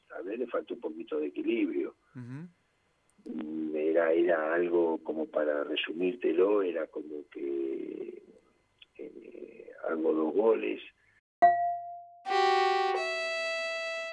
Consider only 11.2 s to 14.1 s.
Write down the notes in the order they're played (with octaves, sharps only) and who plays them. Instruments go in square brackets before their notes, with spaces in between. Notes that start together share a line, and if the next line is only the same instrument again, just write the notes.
[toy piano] F5
[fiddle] F#4 G4
E5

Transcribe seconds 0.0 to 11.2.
Tal vez le faltó un poquito de equilibrio. Era, era algo como para resumírtelo, era como que eh, hago dos goles